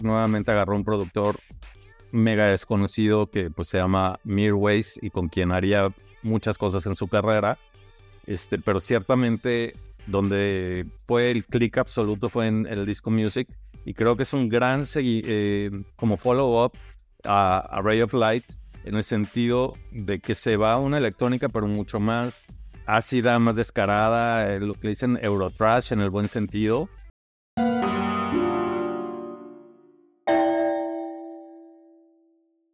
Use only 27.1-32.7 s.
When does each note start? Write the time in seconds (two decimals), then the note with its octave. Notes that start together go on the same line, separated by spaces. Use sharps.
27.57 A#3 B4 F5 F#5
27.82 F#2 G3 G4 D#6
28.32 D4 F4 F#4
30.27 E4 D5 E5 G5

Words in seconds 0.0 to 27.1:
Nuevamente agarró un productor mega desconocido que pues se llama Mirways y con quien haría muchas cosas en su carrera. Este, pero ciertamente donde fue el click absoluto fue en el disco Music y creo que es un gran eh, como follow-up a, Ray of Light en el sentido de que se va a una electrónica pero mucho más ácida, más descarada, eh, lo que dicen Eurotrash en el buen sentido